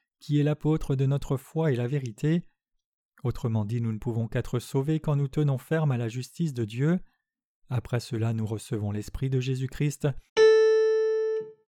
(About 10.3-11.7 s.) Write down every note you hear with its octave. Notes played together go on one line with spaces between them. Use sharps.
A4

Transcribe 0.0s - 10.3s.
qui est l'apôtre de notre foi et la vérité. Autrement dit, nous ne pouvons qu'être sauvés quand nous tenons ferme à la justice de Dieu. Après cela, nous recevons l'Esprit de Jésus-Christ,